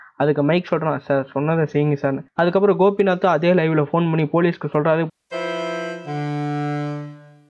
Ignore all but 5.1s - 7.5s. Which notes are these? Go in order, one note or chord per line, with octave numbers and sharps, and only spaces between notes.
F3 E4 B4 C5
D3